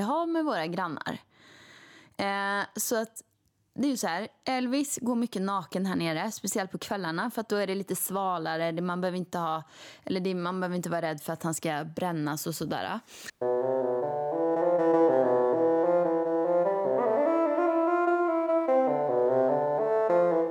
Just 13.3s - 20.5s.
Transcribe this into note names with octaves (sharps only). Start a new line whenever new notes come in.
B2
C3
B2
D3
E3
E3
F3
E3
E3
C3
B2
E3
F3
E3
E3
F3
G3
C3
B3
A3
D4
E4
D4
F4
E4
F4
F4
E4
E4
C4
D3
B2
C3
D3
A3
F3
E3